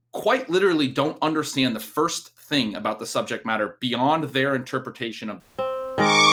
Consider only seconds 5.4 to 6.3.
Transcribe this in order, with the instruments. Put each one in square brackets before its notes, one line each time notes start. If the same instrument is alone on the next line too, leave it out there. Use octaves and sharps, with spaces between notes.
[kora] C4
[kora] D#3 G#3 A#4 [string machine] C#6 D6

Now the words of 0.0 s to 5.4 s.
quite literally don't understand the first thing about the subject matter beyond their interpretation of